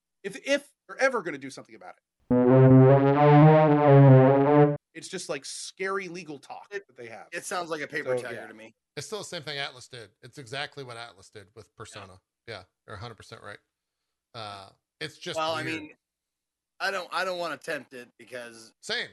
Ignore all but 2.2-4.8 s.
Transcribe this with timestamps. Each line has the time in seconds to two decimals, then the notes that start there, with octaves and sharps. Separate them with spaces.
2.31 B2
2.50 C3
2.70 C3
2.89 C#3
3.16 D3
3.42 D#3
3.68 D3
3.88 C#3
4.08 C3
4.27 C#3
4.47 D3